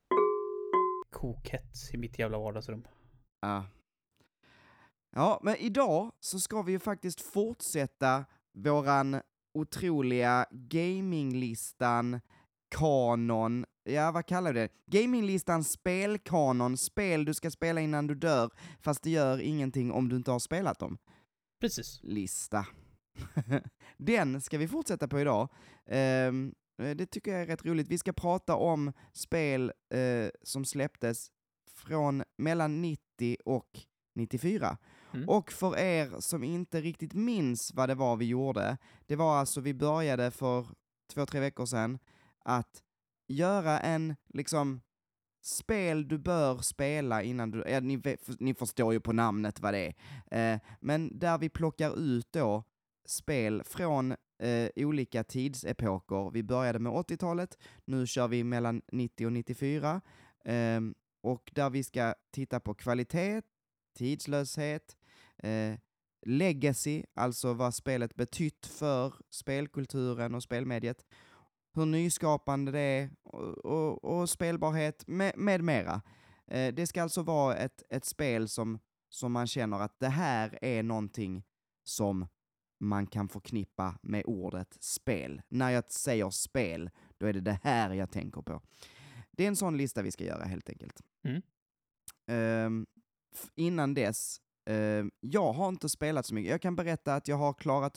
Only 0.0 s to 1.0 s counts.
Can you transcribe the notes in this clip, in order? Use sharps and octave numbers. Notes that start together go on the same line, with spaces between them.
F#4
G#4
F#4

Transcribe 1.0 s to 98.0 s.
kokhett i mitt jävla vardagsrum. Ja. Ja, men idag så ska vi ju faktiskt fortsätta våran otroliga gaminglistan kanon, ja vad kallar vi det? Gaminglistan spelkanon, spel du ska spela innan du dör, fast det gör ingenting om du inte har spelat dem. Precis. Lista. Den ska vi fortsätta på idag. Eh, det tycker jag är rätt roligt. Vi ska prata om spel eh, som släpptes från mellan 90 och 94. Mm. Och för er som inte riktigt minns vad det var vi gjorde, det var alltså vi började för två, tre veckor sedan att göra en liksom spel du bör spela innan du, ja, ni, ni förstår ju på namnet vad det är, eh, men där vi plockar ut då spel från eh, olika tidsepoker. Vi började med 80-talet, nu kör vi mellan 90 och 94, eh, och där vi ska titta på kvalitet, tidslöshet, eh, legacy, alltså vad spelet betytt för spelkulturen och spelmediet, hur nyskapande det är och, och, och spelbarhet med, med mera. Eh, det ska alltså vara ett, ett spel som, som man känner att det här är någonting som man kan förknippa med ordet spel. När jag säger spel, då är det det här jag tänker på. Det är en sån lista vi ska göra helt enkelt. Mm. F- innan dess, ehm, jag har inte spelat så mycket. Jag kan berätta att jag har klarat